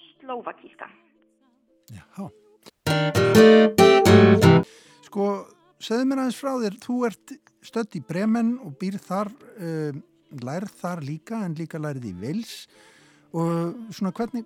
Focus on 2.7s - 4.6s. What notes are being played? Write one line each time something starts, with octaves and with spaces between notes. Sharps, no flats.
D#3 D4
A#2 D#3 G3
A3 A#3 D#4 F4 D5
A3 C4 G4
G#2 F#3 G3 A3
G#2 C3 E3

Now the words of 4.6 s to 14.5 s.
sko, segðu mér aðeins frá þér, þú ert stödd í Bremen og býr þar, um, lærð þar líka en líka lærð í Vils og svona hvernig,